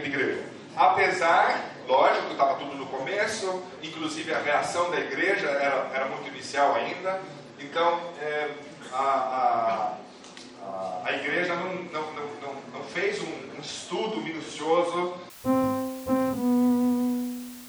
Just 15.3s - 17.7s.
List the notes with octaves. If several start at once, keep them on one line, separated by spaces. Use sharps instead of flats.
C4
C4
B3